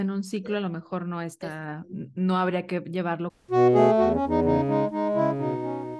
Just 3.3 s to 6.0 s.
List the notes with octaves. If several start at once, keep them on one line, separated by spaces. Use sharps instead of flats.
B2 F#4
A3 G#4
E2 F#4
C#4
E2
D#4
C#3 D#4
G#3 D#4
G#3 D#4
C#3 E4
B2 D#4
C#4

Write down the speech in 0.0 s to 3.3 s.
en un ciclo, a lo mejor no está, no habría que llevarlo